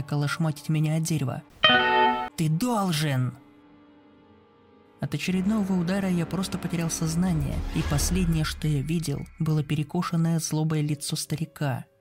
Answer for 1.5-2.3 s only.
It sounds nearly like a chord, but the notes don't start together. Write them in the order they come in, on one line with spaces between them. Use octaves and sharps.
D#5 B3 F#4 A4